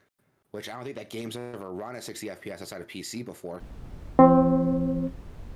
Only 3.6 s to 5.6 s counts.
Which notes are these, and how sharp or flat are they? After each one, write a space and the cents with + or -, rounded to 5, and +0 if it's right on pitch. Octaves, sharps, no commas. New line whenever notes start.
F3 -45 C4 +0 C5 +45